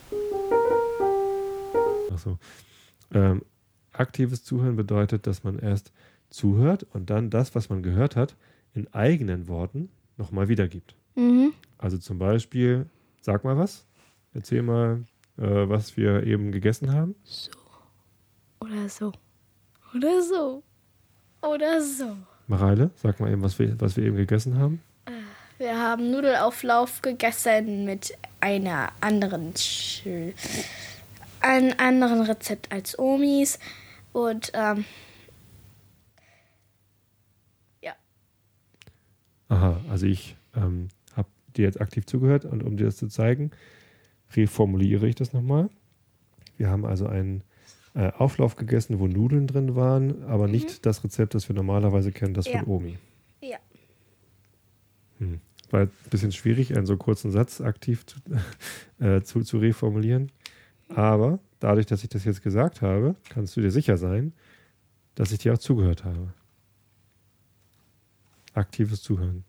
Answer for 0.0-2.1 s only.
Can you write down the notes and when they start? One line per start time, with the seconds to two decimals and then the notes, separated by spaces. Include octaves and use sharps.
0.12 G#4
0.31 G4
0.51 A#4
0.65 B4
0.70 A#4
1.00 G4
1.74 A#4
1.86 G#4